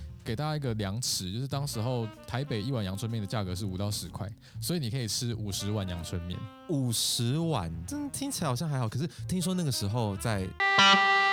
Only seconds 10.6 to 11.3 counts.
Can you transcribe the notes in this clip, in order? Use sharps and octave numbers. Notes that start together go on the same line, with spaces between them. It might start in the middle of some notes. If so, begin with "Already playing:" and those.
Already playing: G4
G3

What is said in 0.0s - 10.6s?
给大家一个量尺，就是当时候台北一碗阳春面的价格是五到十块，所以你可以吃五十碗阳春面。五十碗，真听起来好像还好，可是听说那个时候在